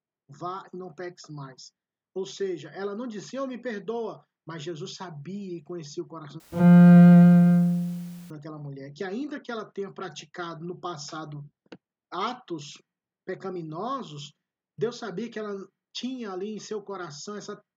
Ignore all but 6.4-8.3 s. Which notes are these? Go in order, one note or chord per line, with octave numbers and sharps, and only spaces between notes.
F3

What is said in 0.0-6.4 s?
vá e não peques mais. Ou seja, ela não disse, eu me perdoa, mas Jesus sabia e conhecia o coração